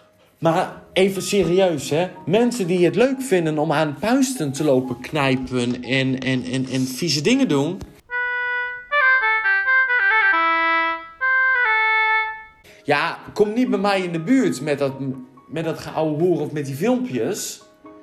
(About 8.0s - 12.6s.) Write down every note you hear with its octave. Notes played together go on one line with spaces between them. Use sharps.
B4
D5
C5
A4
G4
C5
B4
G4
A4
G4
E4
C5
B4
A4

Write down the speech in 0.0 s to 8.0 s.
maar even serieus hè. Mensen die het leuk vinden om aan puisten te lopen knijpen en, en, en, en vieze dingen doen.